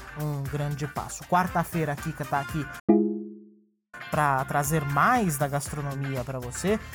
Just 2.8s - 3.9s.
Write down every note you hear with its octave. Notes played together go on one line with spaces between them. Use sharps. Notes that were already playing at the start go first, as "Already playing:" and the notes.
G#3 E4 F4 G#4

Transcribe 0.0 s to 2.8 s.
um grande passo. Quarta-feira a Kika tá aqui